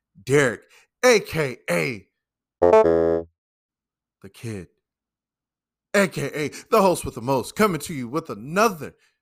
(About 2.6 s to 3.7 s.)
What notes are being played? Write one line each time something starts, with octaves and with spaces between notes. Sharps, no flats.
F2
A3
E2